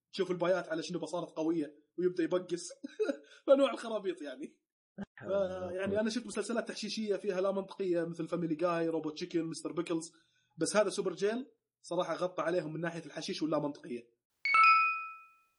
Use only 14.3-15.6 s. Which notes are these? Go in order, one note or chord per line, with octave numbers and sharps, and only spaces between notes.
C#7
E6
D#7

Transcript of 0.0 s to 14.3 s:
تشوف البايات على شنبه صارت قوية. ويبدأ يبقس فانواع الخرابيط يعني. ف- يعني أنا شفت مسلسلات تحشيشية فيها لا منطقية مثل Family Guy Robot Chicken Mr. Pickles بس هذا Superjail صراحة غطى عليهم من ناحية الحشيش واللا منطقية.